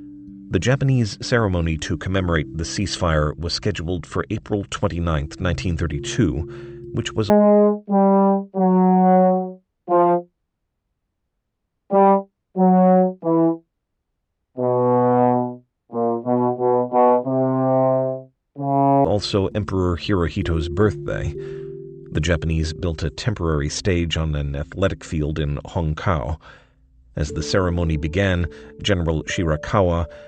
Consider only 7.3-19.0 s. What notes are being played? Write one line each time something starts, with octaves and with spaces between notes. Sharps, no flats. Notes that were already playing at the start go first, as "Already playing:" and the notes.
Already playing: G#3
G3
F#3
F3
G3
F#3
E3
B2
A#2
B2
B2
B2
C3
C#3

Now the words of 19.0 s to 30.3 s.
also Emperor Hirohito's birthday. The Japanese built a temporary stage on an athletic field in Hongkou. As the ceremony began, General Shirakawa,